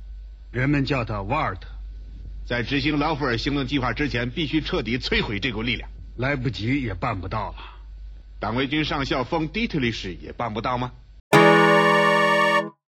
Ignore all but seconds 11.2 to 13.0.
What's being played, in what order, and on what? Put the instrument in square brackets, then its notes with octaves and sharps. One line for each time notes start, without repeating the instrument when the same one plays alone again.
[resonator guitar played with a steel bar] E3 G#3 [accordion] D5 A#5 C#6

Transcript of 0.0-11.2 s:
人们叫他瓦尔特。在执行劳菲尔行动计划之前，必须彻底摧毁这股力量。来不及也办不到了。党卫军上校封迪特利什也办不到吗？